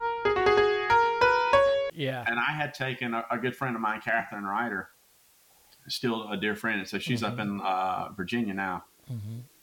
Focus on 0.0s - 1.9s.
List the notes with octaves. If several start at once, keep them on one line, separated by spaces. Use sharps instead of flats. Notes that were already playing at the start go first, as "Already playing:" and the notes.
Already playing: A#4
G#4
F#4
G#4
G#4
A#4
B4
C#5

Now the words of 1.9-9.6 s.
yeah. And I had taken a, a, good friend of mine, Catherine Ryder, still a dear friend, and so she's mm-hmm. up in uh, Virginia now. Mm-hmm.